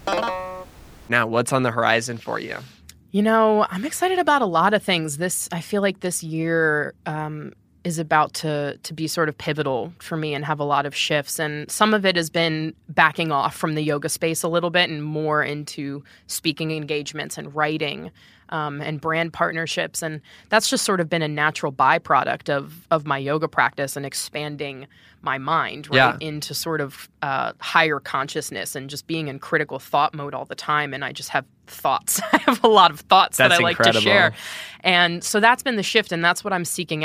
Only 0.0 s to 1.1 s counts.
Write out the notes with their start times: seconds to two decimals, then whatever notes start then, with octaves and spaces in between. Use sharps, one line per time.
0.07 G3
0.12 F3
0.17 A3
0.22 A#3
0.27 F#3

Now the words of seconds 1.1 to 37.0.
now what's on the horizon for you You know, I'm excited about a lot of things. This I feel like this year um, is about to to be sort of pivotal for me and have a lot of shifts. And some of it has been backing off from the yoga space a little bit and more into speaking engagements and writing um, and brand partnerships. And that's just sort of been a natural byproduct of of my yoga practice and expanding my mind right Yeah. into sort of uh, higher consciousness and just being in critical thought mode all the time. And I just have thoughts. I have a lot of thoughts that That's I like incredible. to share. And so that's been the shift, and that's what I'm seeking